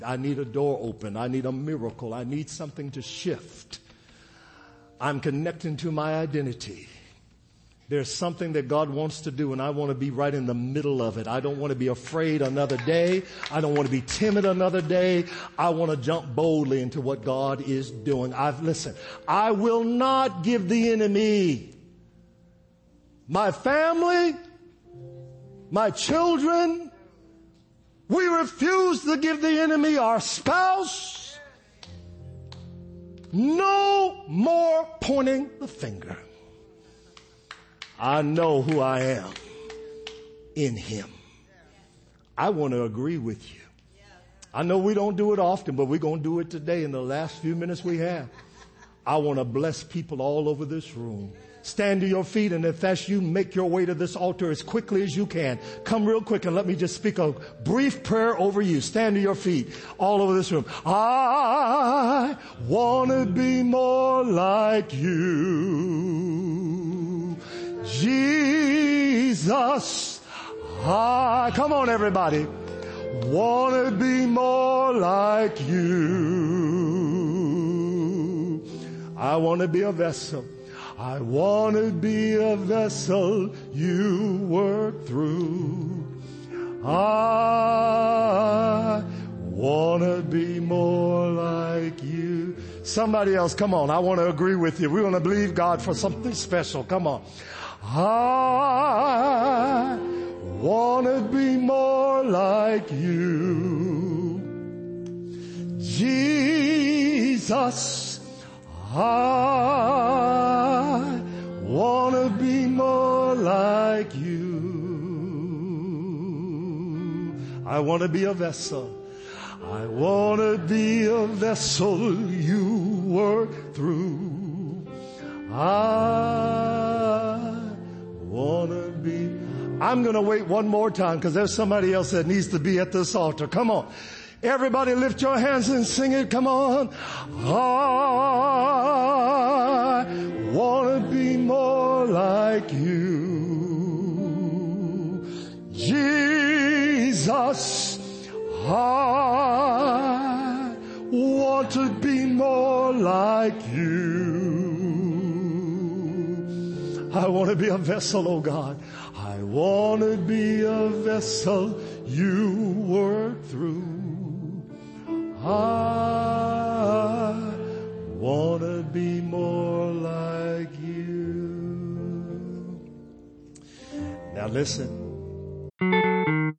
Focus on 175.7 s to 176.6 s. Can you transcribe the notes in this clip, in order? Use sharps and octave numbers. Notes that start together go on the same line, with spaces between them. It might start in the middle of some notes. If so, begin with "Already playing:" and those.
F#3
A4
F#3
D#3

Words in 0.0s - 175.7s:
I need a door open. I need a miracle. I need something to shift. I'm connecting to my identity. There's something that God wants to do and I want to be right in the middle of it. I don't want to be afraid another day. I don't want to be timid another day. I want to jump boldly into what God is doing. I've, listen, I will not give the enemy my family, my children. We refuse to give the enemy our spouse. No more pointing the finger. I know who I am in Him. I want to agree with you. I know we don't do it often, but we're going to do it today in the last few minutes we have. I want to bless people all over this room. Stand to your feet and if that's you, make your way to this altar as quickly as you can. Come real quick and let me just speak a brief prayer over you. Stand to your feet all over this room. I want to be more like you. Jesus. I, come on everybody. Want to be more like you. I want to be a vessel I want to be a vessel you work through. I want to be more like you. Somebody else, come on. I want to agree with you. We want to believe God for something special. Come on. I want to be more like you. Jesus. I want to be more like you. I want to be a vessel. I want to be a vessel you work through. I want to be. I'm to wait one more time because there's somebody else that needs to be at this altar. Come on. Everybody lift your hands and sing it. Come on. I want to be more like you. Jesus, I want to be more like you. I want to be a vessel, oh God. I want to be a vessel you work through. I wanna be more like you. Now listen,